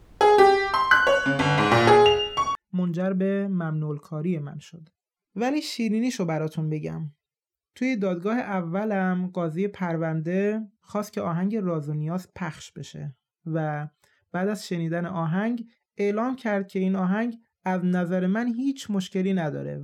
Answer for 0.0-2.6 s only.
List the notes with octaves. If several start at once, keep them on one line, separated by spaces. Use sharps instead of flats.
G#4
G4
C6
F#6
C#5
C#3
G1
G#2
A#2
G#4
F7
C#6